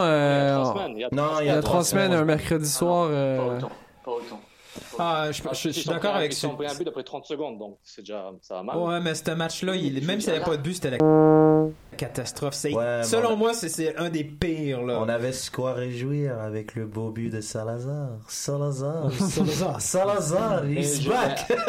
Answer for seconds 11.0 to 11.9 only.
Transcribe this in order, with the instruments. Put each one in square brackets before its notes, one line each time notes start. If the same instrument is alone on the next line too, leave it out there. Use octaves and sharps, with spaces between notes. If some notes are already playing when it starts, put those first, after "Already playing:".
Already playing: [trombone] D#3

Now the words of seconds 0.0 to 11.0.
euh, il y a Non, trois il il y a trois semaines, un mercredi Pas soir. euh, autant. Pas autant. Ah, je, je- je Ils suis d'accord avec Ils ça. sont pris un but après 30 secondes, donc c'est déjà, ça va mal. Ouais, mais ce match-là, il- Je même s'il n'y avait pas de but, c'était la